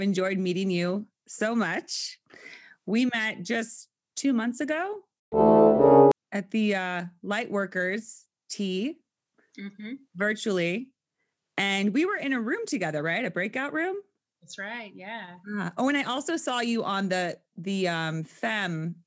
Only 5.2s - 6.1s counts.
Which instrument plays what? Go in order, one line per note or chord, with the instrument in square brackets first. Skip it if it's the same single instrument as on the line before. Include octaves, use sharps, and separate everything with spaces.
[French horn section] D2 E3 A3 G4 A4
C#3 D4 G#4 A#4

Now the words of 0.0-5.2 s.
enjoyed meeting you so much. We met just two months ago